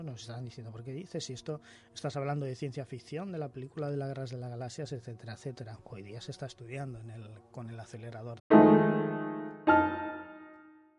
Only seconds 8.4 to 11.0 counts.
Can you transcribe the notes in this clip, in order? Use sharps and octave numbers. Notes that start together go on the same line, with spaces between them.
D#3 F3 G#3 A3 D#4
D#4 A5 F6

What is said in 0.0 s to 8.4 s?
nos estaban diciendo, ¿por qué dices? Si esto estás hablando de ciencia ficción, de la película de las guerras de las galaxias, etcétera, etcétera. Hoy día se está estudiando con el acelerador